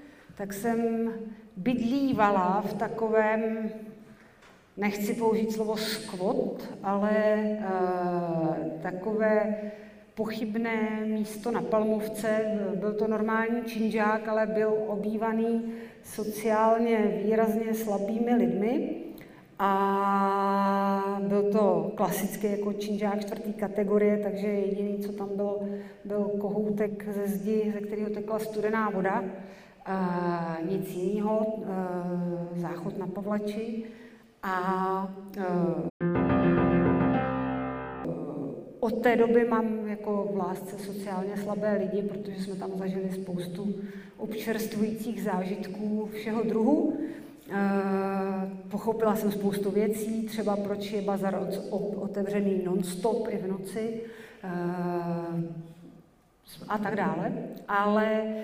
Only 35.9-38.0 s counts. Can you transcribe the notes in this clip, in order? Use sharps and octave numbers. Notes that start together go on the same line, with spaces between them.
F3
C2
C2
F3
C2
F3
C2
C2
C4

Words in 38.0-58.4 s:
od té doby mám jako v lásce sociálně slabé lidi, protože jsme tam zažili spoustu občerstvujících zážitků všeho druhu. Eh, pochopila jsem spoustu věcí, třeba proč je bazar otevřený non-stop i v noci eh, a tak dále. Ale